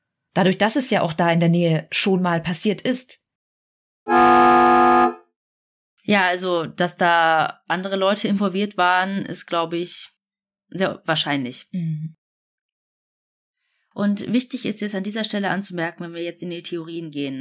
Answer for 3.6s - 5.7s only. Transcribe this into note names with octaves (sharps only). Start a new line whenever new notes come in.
B3 F4 A4 G#5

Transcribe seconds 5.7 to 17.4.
Ja, also, dass da andere Leute involviert waren, ist, glaube ich, sehr wahrscheinlich. Mhm. Und wichtig ist jetzt an dieser Stelle anzumerken, wenn wir jetzt in die Theorien gehen,